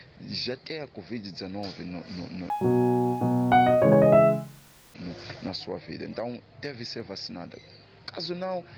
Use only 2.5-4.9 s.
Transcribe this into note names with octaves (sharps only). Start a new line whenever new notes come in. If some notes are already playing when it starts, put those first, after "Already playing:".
Already playing: G#5
B2 F#3
B2 F#3
F#5
D#5
C#3 E3 G#3 C#5
C#5
D#5
E5